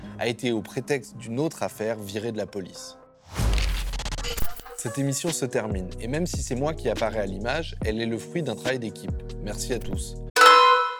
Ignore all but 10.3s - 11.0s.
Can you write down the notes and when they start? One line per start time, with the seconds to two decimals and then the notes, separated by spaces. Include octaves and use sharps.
10.36 B4
10.41 E6
10.46 C6